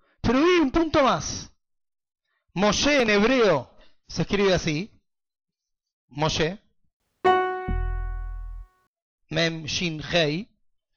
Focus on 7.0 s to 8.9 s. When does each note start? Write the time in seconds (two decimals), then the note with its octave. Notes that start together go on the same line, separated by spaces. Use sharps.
7.25 F#4 F#5
7.68 E1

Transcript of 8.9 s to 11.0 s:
Mem Shin Hei,